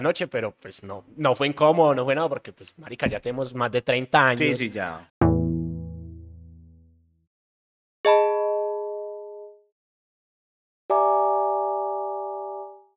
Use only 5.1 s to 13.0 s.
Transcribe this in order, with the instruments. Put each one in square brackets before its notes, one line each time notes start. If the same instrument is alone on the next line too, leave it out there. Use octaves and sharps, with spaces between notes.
[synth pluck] E2 A2 E3
[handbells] G#4 D#5 A5 B5
[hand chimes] G4 D5 E5 G#5 A#5 D6